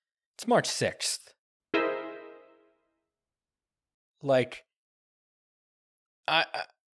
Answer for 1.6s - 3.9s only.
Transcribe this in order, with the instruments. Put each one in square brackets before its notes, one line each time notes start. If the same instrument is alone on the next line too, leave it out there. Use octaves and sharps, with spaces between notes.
[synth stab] E4 G#4 A#4 C5 D#5 E5